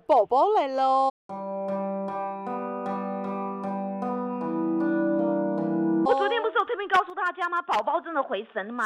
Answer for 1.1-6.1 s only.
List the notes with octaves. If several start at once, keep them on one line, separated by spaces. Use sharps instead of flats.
G3
G3
G3
B3
G3
G3
G3
B3
E3
D4
A#3
E3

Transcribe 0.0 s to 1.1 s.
宝宝来喽！